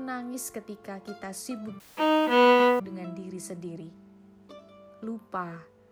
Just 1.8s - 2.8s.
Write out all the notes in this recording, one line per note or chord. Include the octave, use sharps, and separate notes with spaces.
D#4
B3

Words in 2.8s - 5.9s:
dengan diri sendiri, lupa